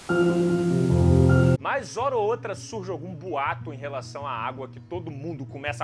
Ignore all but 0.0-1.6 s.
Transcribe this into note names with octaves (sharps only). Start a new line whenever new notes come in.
F3 F6
F3
F3
C3
F2
C3
F3 F6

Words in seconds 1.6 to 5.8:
Mas hora ou outra surge algum boato em relação à água que todo mundo começa